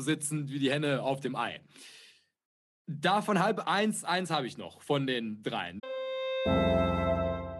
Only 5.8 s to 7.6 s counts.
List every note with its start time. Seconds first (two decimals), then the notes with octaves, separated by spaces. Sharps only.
5.84 C5
6.45 C2 F2 C#3 E5